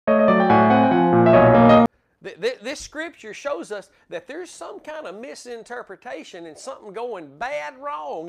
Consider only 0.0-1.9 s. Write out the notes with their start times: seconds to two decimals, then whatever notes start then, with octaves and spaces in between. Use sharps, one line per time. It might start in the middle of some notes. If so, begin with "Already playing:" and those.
0.07 A3 C#5 D#5
0.19 D#5
0.28 F#3 D5
0.40 G5
0.50 A2 F#5 G#5
0.70 C4 F#5 G#5
0.83 G5
0.91 F3 F#5 G#5
1.13 A#2
1.26 E5
1.33 B1 C#5 D#5
1.54 A#3
1.69 D#5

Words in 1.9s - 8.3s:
this scripture shows us that there's some kind of misinterpretation and something going bad wrong